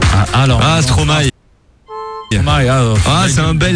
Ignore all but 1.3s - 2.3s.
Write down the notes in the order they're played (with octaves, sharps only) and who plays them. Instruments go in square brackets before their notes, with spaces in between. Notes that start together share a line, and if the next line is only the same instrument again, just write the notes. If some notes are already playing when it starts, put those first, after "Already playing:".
[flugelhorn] A4 [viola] C6